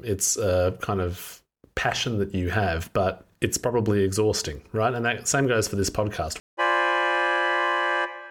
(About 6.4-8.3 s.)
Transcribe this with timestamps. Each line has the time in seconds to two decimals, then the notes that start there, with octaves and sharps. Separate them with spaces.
6.59 F4 C5 D5 G#5 B5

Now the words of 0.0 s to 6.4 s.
It's a kind of passion that you have, but it's probably exhausting, right? And that same goes for this podcast.